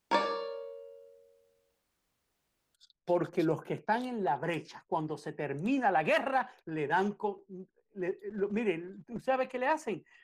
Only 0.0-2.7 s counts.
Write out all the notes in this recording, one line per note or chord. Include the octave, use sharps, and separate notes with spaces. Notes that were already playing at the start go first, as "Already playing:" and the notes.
A#4 C#5 D5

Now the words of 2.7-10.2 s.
porque los que están en la brecha cuando se termina la guerra le dan con miren, ¿tú sabes qué le hacen?